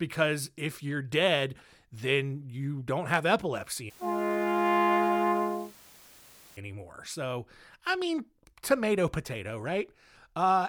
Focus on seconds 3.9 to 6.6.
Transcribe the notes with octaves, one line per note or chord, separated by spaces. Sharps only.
G#3 F4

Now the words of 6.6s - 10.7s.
anymore. So, I mean, tomato potato, right? Uh,